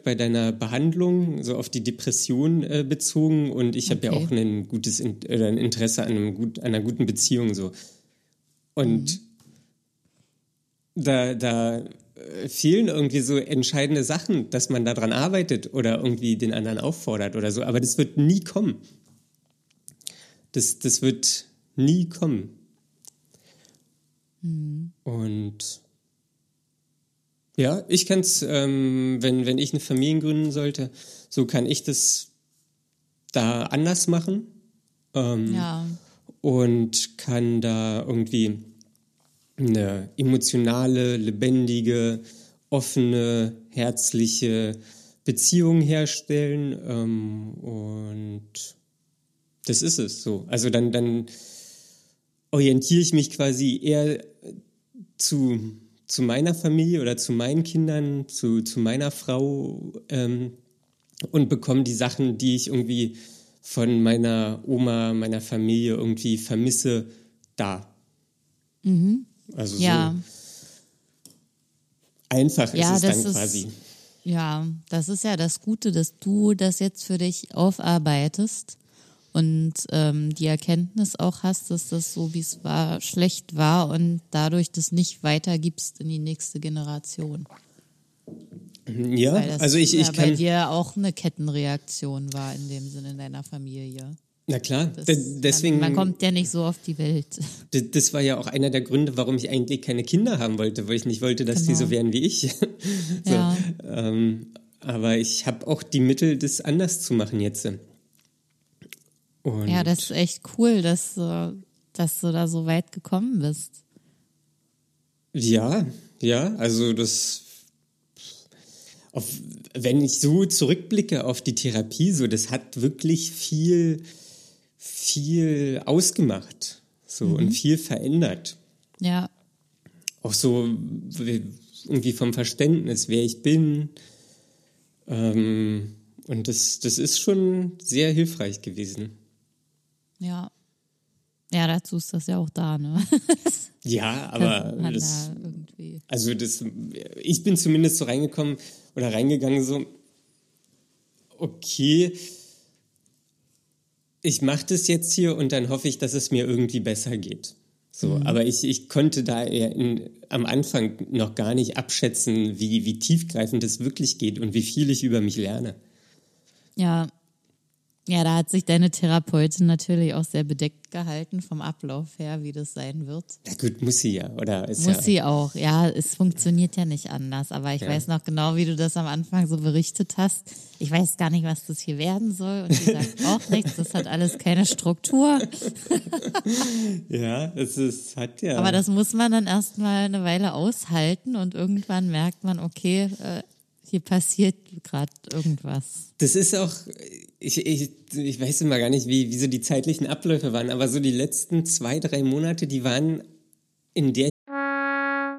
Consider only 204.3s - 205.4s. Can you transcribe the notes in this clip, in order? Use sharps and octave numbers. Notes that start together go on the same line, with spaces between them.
C#4